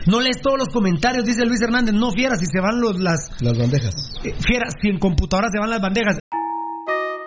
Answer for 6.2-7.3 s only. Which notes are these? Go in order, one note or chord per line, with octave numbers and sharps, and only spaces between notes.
E4 G#5 A#5
F#4 D#5 D6 A#6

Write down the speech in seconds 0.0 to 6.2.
No lees todos los comentarios, dice Luis Hernández. No, fiera, si se van los, las. Las bandejas. eh, Fiera, si en computadora se van las bandejas.